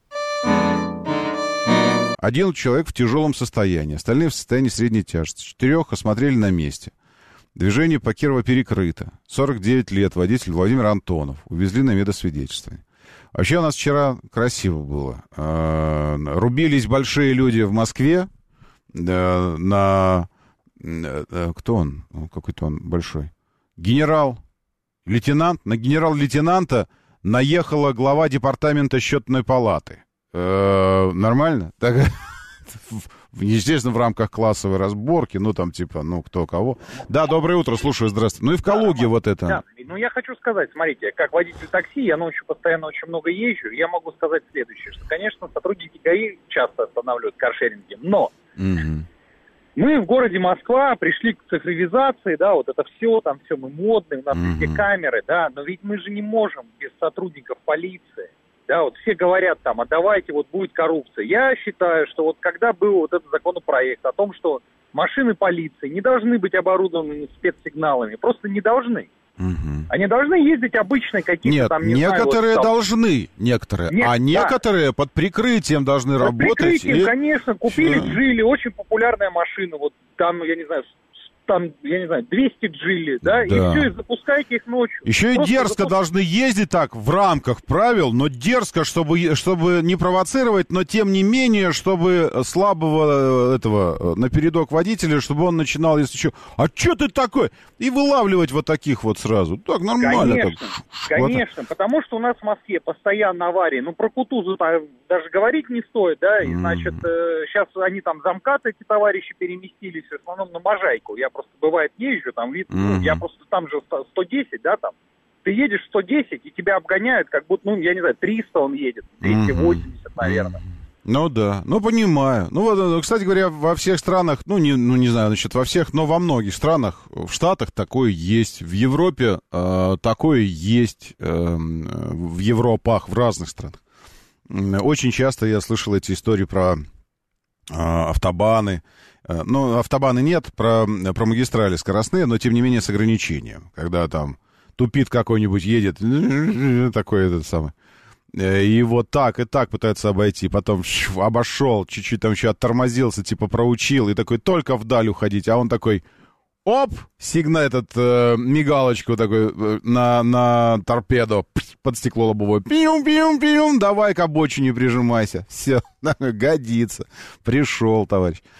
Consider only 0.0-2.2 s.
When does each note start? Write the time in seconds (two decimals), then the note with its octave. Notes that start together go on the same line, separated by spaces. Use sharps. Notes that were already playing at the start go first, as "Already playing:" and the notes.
0.14 D5
0.44 F2 D3 G#3 B3 D4
1.05 D3 G#3 D#4
1.35 D5
1.65 A#2 F#3 B3 D#4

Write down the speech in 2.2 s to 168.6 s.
Один человек в тяжелом состоянии, остальные в состоянии средней тяжести. Четырех осмотрели на месте. Движение по Кирово перекрыто. 49 лет, водитель Владимир Антонов. Увезли на медосвидетельствование. Вообще у нас вчера красиво было. Э, рубились большие люди в Москве на... Кто он? Какой-то он большой. Генерал лейтенант, на генерал-лейтенанта наехала глава департамента счетной палаты. Э, нормально? Так, естественно, в рамках классовой разборки, ну, там, типа, ну, кто кого. Да, доброе утро, слушаю, здравствуйте. Ну, и в Калуге да, вот это. Да, ну, я хочу сказать, смотрите, как водитель такси, я ночью постоянно очень много езжу, я могу сказать следующее, что, конечно, сотрудники ГАИ часто останавливают каршеринги, но угу. Мы в городе Москва пришли к цифровизации, да, вот это все, там все мы модные, у нас mm-hmm. везде камеры, да, но ведь мы же не можем без сотрудников полиции, да, вот все говорят там, а давайте вот будет коррупция. Я считаю, что вот когда был вот этот законопроект о том, что машины полиции не должны быть оборудованы спецсигналами, просто не должны. Угу. Они должны ездить обычные какие-то Нет, там, не некоторые знаю, вот, должны, некоторые, Нет, а некоторые да. под прикрытием должны под работать. Под прикрытием, и... конечно, купили Все. джили, очень популярная машина, вот там, я не знаю, там, я не знаю, 200 джили, да, да. и все, и запускайте их ночью. Еще Просто и дерзко запуск... должны ездить так, в рамках правил, но дерзко, чтобы, чтобы не провоцировать, но тем не менее, чтобы слабого э, этого э, напередок водителя, чтобы он начинал, если что, а что ты такой? И вылавливать вот таких вот сразу. Так, нормально. Конечно, так, конечно, потому что у нас в Москве постоянно аварии. Ну, про Кутузу даже говорить не стоит, да, и, значит, э, сейчас они там замкаты, эти товарищи, переместились в основном на Можайку. Я просто, бывает, езжу, там вид, mm-hmm. ну, я просто там же 110, да, там. Ты едешь 110, и тебя обгоняют, как будто, ну, я не знаю, 300 он едет, 280, mm-hmm. наверное. Ну да, ну понимаю. Ну вот, э, кстати говоря, во всех странах, ну не, ну не знаю, значит, во всех, но во многих странах, в Штатах такое есть, в Европе э, такое есть, э, в Европах, в разных странах. Очень часто я слышал эти истории про автобаны. Э, ну, автобаны нет, про, про магистрали скоростные, но тем не менее с ограничением. Когда там тупит какой-нибудь, едет, такой этот самый. Э, и вот так и так пытается обойти. Потом обошел, чуть-чуть там еще оттормозился, типа проучил. И такой, только вдаль уходить. А он такой, оп, сигнал этот, э, мигалочку такой э, на, на торпеду под стекло лобовое. Пиум-пиум-пиум, давай к обочине прижимайся. Все, годится. Пришел, товарищ.